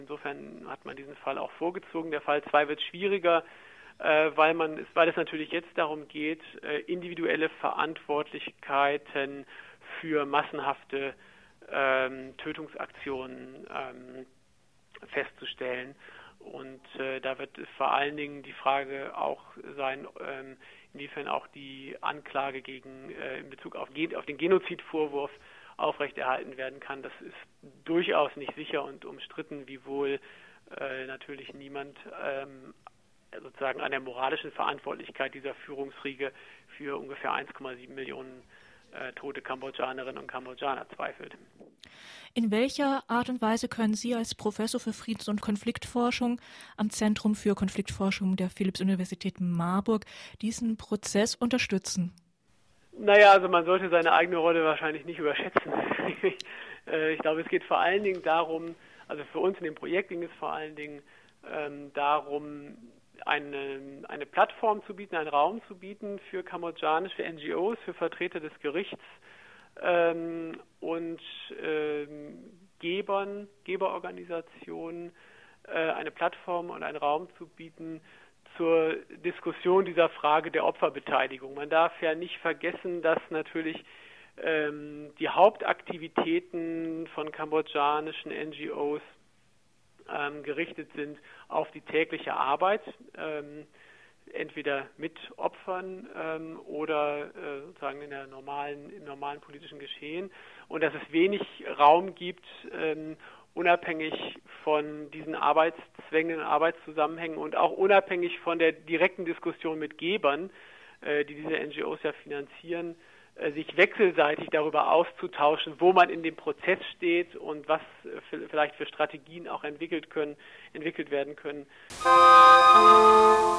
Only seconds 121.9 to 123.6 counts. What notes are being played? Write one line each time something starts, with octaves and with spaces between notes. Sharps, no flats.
F4 C5 G5 D#6
A3 F4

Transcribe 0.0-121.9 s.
Insofern hat man diesen Fall auch vorgezogen. Der Fall 2 wird schwieriger, äh, weil man weil es natürlich jetzt darum geht, äh, individuelle Verantwortlichkeiten für massenhafte ähm, Tötungsaktionen ähm, festzustellen. Und äh, da wird vor allen Dingen die Frage auch sein, ähm, inwiefern auch die Anklage gegen äh, in Bezug auf, auf den Genozidvorwurf aufrechterhalten werden kann. Das ist durchaus nicht sicher und umstritten, wiewohl äh, natürlich niemand ähm, sozusagen an der moralischen Verantwortlichkeit dieser Führungsriege für ungefähr 1,7 Millionen äh, tote Kambodschanerinnen und Kambodschaner zweifelt. In welcher Art und Weise können Sie als Professor für Friedens- und Konfliktforschung am Zentrum für Konfliktforschung der Philipps-Universität Marburg diesen Prozess unterstützen? Naja, also man sollte seine eigene Rolle wahrscheinlich nicht überschätzen. Äh, ich glaube, es geht vor allen Dingen darum, also für uns in dem Projekt ging es vor allen Dingen ähm, darum, eine, eine Plattform zu bieten, einen Raum zu bieten für kambodschanische NGOs, für Vertreter des Gerichts ähm, und ähm, Gebern, Geberorganisationen, äh, eine Plattform und einen Raum zu bieten, zur Diskussion dieser Frage der Opferbeteiligung. Man darf ja nicht vergessen, dass natürlich ähm, die Hauptaktivitäten von kambodschanischen NGOs ähm, gerichtet sind auf die tägliche Arbeit, ähm, entweder mit Opfern ähm, oder äh, sozusagen in der normalen, im normalen politischen Geschehen und dass es wenig Raum gibt, ähm, unabhängig von diesen Arbeitszwängen Arbeitszusammenhängen und auch unabhängig von der direkten Diskussion mit Gebern, äh, die diese NGOs ja finanzieren, äh, sich wechselseitig darüber auszutauschen, wo man in dem Prozess steht und was äh, vielleicht für Strategien auch entwickelt können, entwickelt werden können,